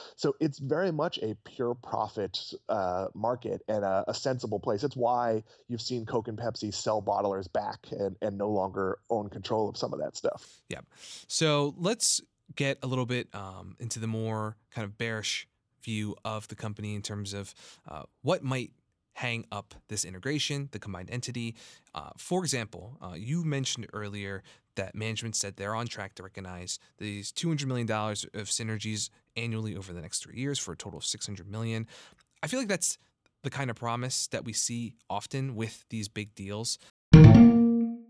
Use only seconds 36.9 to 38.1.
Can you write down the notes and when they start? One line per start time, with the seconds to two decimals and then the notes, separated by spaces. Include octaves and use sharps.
37.13 D#3
37.24 A2
37.35 A#3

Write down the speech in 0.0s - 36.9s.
So it's very much a pure profit uh, market and a, a, sensible place. It's why you've seen coke and pepsi sell bottlers back and, and no longer own control of some of that stuff. Yeah so let's get a little bit um, into the more kind of bearish view of the company in terms of uh, what might hang up this integration, the combined entity. Uh, for example, uh, you mentioned earlier that management said they're on track to recognize these $200 million of synergies annually over the next three years for a total of 600 million. I feel like that's the kind of promise that we see often with these big deals.